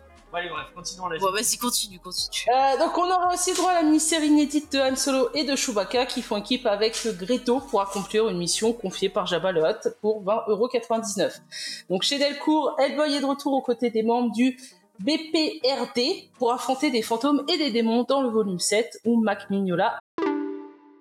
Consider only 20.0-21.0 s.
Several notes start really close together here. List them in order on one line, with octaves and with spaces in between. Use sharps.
E4 G4 D4